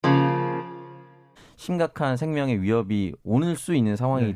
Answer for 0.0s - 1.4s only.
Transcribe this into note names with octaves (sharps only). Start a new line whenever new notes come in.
C#3 F3 A#3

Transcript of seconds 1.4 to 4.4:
심각한 생명의 위협이 오늘 수 있는 상황이기 네.